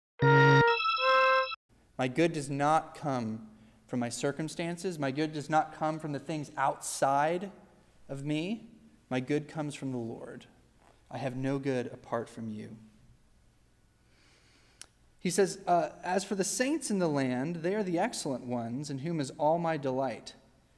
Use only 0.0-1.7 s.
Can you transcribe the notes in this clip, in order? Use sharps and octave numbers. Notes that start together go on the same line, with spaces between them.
C#3 A#4 A#6
E6
C5